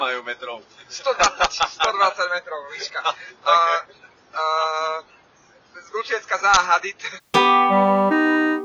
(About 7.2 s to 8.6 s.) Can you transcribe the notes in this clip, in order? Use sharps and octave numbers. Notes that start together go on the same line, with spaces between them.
B3 G4
G3
D#4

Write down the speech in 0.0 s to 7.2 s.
majú metrov? 120, 120 metrov výška. A, z Lučiecka za